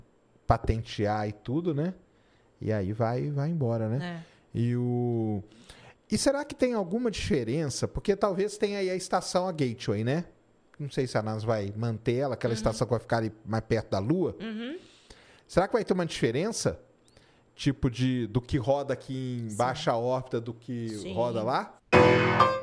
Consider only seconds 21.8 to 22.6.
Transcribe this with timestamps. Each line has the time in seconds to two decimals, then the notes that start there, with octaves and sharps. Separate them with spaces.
21.93 G#1 G#2 B2 E3 B4 D#7
22.40 C5 C6 D6